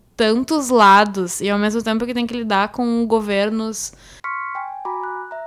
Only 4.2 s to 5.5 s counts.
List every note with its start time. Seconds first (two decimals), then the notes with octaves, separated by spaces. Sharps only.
4.24 C6 C#6 F6 B6 C#7
4.55 G5 G#5
4.85 F#4 G#5 A#5 B5 D6
5.04 F#6
5.31 E5 A#5